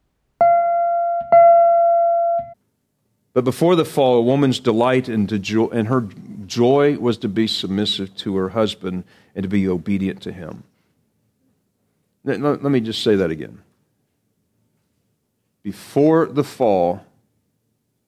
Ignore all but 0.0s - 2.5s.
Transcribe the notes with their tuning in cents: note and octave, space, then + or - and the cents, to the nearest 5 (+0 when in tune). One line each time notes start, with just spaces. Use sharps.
F5 -30
F5 -45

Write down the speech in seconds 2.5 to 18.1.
But before the fall, a woman's delight and, joy, and her joy was to be submissive to her husband and to be obedient to him. Let me just say that again. Before the fall,